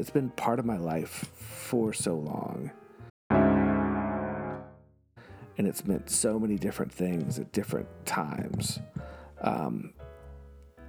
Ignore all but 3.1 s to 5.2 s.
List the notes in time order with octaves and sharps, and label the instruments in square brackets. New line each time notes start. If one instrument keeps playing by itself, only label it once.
[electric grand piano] D2 G#2 C#4 F#4 E5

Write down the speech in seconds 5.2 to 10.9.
and it's meant so many different things at different times, um,